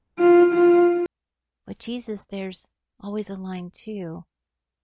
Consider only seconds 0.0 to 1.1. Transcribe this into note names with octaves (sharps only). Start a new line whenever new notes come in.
F4
F4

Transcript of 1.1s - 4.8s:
With Jesus, there's always a line too.